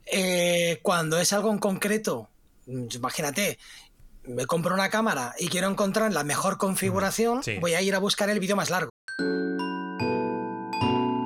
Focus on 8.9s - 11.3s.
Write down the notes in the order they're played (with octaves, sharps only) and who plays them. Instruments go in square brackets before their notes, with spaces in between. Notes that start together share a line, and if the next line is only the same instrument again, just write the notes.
[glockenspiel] G6
[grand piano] F#3 C#4 E4 A4 [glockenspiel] F#6
[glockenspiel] B5
[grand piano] B2 G3 B3 E4 A4 [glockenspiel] A5
[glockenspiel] A5
[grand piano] B2 A3 C#4 [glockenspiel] B5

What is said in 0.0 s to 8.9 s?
Eh, cuando es algo en concreto, imagínate, me compro una cámara y quiero encontrar la mejor configuración, voy a ir a buscar el vídeo más largo.